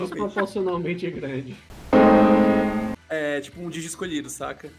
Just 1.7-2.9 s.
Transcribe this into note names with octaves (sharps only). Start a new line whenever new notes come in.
A2 G#3 C4 D#4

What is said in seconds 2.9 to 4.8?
É tipo um Digi escolhido, saca?